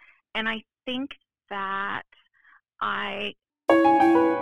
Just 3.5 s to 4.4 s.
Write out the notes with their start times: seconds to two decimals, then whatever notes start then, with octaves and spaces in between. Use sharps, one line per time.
3.69 E4 C#5
3.85 G#5
4.00 E4 G5
4.15 B4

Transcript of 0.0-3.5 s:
And i think that i